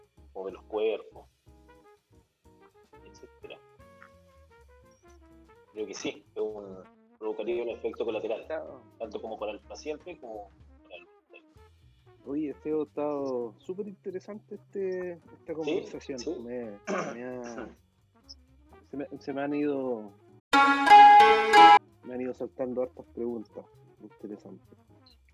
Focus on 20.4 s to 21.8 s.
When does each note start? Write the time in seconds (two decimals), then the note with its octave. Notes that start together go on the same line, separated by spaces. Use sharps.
20.53 C#4
20.86 E4
20.90 G#4
21.20 A3
21.53 E4 G#4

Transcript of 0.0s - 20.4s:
o de los cuerpos, etcétera. Creo que sí, es un, provocaría un efecto colateral, tanto como para el paciente como para el Oye, este ha estado súper interesante este, esta conversación. se, me, han ido